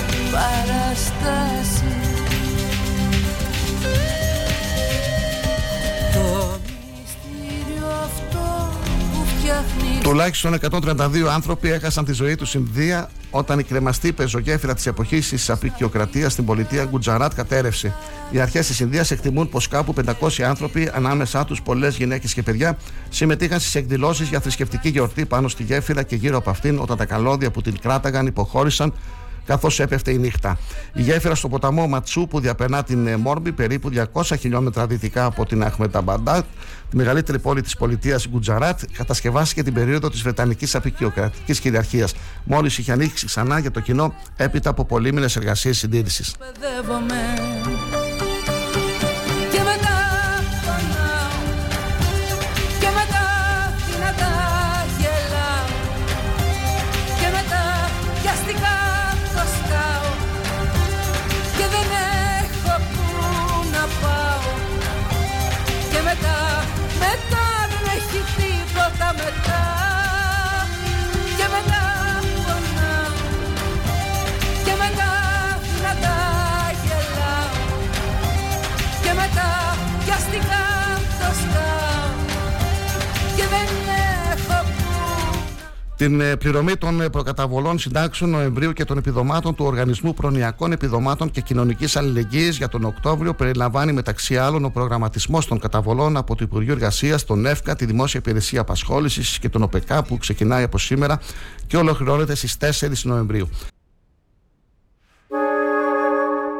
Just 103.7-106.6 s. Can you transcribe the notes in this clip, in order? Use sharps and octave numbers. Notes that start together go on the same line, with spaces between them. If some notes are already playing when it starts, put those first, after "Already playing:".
D4 G#4 C#5 C#6